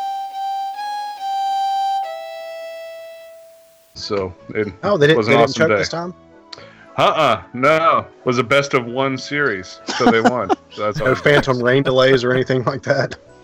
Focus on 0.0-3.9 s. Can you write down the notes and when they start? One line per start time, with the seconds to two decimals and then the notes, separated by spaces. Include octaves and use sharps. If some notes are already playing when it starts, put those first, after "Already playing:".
Already playing: G5
0.33 G5
0.76 G#5
1.19 G5
2.06 E5